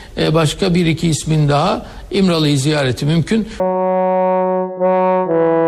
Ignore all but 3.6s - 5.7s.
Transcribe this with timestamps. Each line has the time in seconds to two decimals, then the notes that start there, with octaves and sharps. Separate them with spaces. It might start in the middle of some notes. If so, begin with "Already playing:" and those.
Already playing: F#3
4.80 F#3
5.28 E3